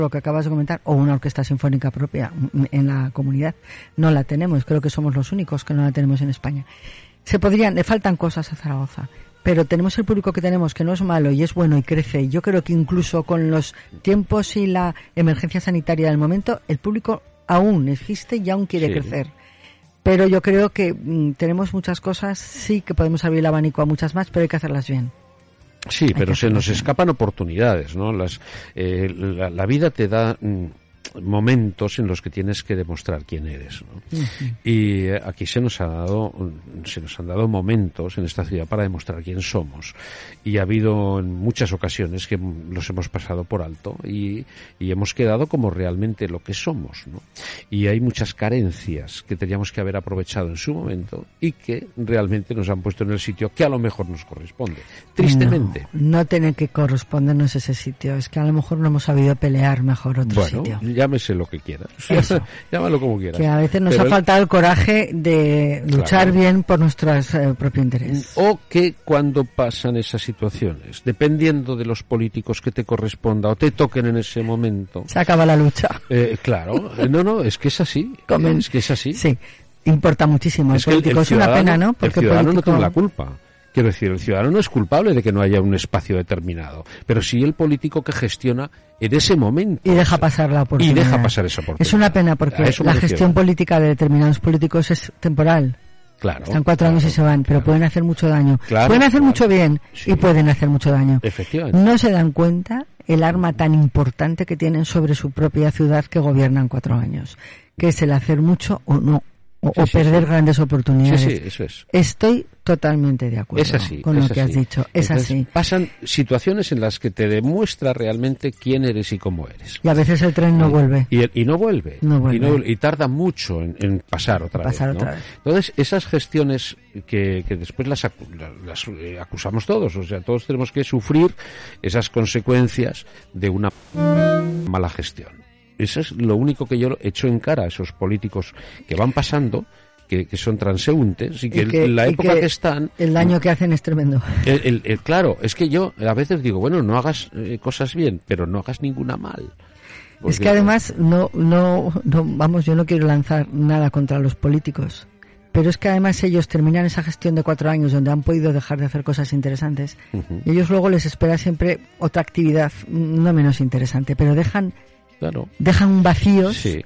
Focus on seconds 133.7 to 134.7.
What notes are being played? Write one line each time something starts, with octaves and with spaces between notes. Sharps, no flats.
E3 D4
F3 D#4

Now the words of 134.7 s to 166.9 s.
mala gestión. Eso es lo único que yo echo en cara a esos políticos que van pasando, que, que son transeúntes y que, Y que- en la y época que que están El daño que hacen es tremendo. el- el- el- claro, es que yo a veces digo, bueno, no hagas eh, cosas bien, pero no hagas ninguna mal. Es que además, no, no, no, vamos, yo no quiero lanzar nada contra los políticos, pero es que además ellos terminan esa gestión de cuatro años donde han podido dejar de hacer cosas interesantes Ujú, y ellos luego les espera siempre otra actividad no menos interesante, pero dejan, claro. dejan Sí,